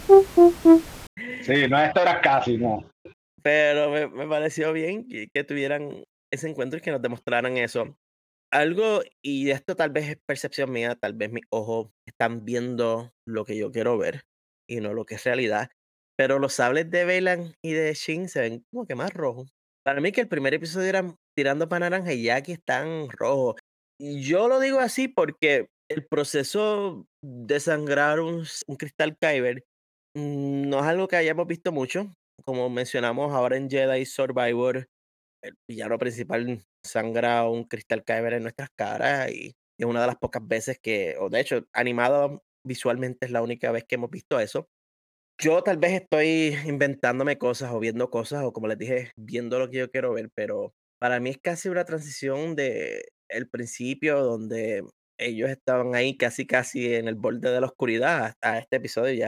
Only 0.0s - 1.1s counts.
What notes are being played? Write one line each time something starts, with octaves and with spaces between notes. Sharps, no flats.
G4
F4
E4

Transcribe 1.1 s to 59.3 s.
Sí, no es teras casi, no. Pero me, me pareció bien que, que, tuvieran ese encuentro y que nos demostraran eso. Algo, y esto tal vez es percepción mía, tal vez mis ojos están viendo lo que yo quiero ver y no lo que es realidad. Pero los sables de Velan y de Shin se ven como que más rojos. Para mí que el primer episodio era tirando para naranja y ya aquí están rojos. Yo lo digo así porque el proceso de sangrar un, un cristal Kyber mm, no es algo que hayamos visto mucho. Como mencionamos ahora en Jedi Survivor, el villano principal sangra un cristal Kyber en nuestras caras y es una de las pocas veces que, o de hecho, animado visualmente es la única vez que hemos visto eso. Yo tal vez estoy inventándome cosas o viendo cosas o como les dije, viendo lo que yo quiero ver, pero para mí es casi una transición de el principio donde ellos estaban ahí casi casi en el borde de la oscuridad hasta este episodio ya